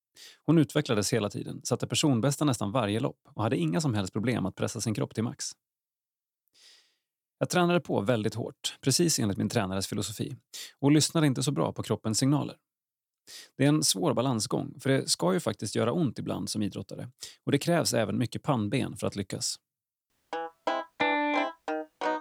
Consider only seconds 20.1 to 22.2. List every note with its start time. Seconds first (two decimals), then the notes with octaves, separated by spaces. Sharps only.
20.33 E3
20.67 G#3 C4 E4
21.00 E3 D4
21.34 G#3 C4 E4
21.68 D#3
22.01 F#3 B3 D#4